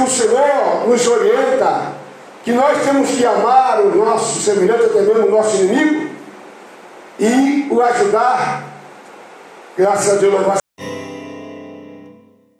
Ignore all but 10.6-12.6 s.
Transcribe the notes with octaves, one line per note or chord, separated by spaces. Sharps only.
G2 C3 E3 G#3 A3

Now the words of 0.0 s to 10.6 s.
o Senhor nos orienta que nós temos que amar o nosso semelhante, até mesmo o nosso inimigo, e o ajudar, graças a Deus, louvado